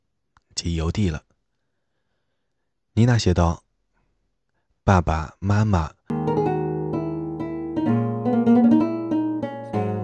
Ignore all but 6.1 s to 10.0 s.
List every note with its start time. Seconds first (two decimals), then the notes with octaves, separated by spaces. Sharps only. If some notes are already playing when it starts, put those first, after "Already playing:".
Already playing: D#2 D#3 G#3
6.27 A#4
6.37 G#4
6.46 F#4
6.93 E4
7.40 E4
7.76 D#4
7.86 A#2 G#3 C#4
8.25 B3
8.33 A#3
8.46 A#3
8.55 B3
8.64 C#4
8.71 D#4
8.80 E4
9.11 D#4
9.42 C#4
9.73 G#2 F#3 G#3